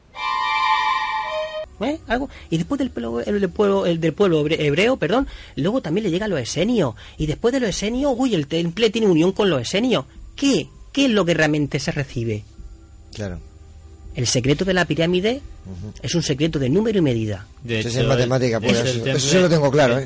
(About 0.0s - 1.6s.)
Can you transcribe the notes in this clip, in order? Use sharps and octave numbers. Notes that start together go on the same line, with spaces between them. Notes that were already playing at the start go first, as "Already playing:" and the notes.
A5 B5 C6 D6 A#6
D#5